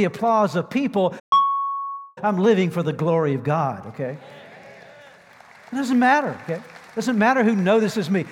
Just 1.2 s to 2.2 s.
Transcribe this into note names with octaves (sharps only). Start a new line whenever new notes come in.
C#6